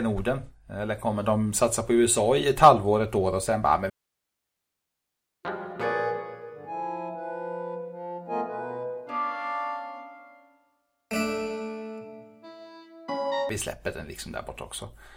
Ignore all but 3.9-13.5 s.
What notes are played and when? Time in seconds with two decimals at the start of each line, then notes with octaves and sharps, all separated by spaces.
5.45 F3 G3 G#3 F#4
5.80 A#2 F3 G#4 A#4 B4 C#5 D5
6.50 G2 D3
6.67 F3 E4 G#5
7.15 F3 B4
7.88 F3
8.28 A3 B3 F4 A#4 D#5 G#5
8.47 B2 B4
9.09 B3 C#4 D4 D5 F5
11.11 A3 D4 E5
12.44 E4
13.09 C#4 B5
13.32 A#5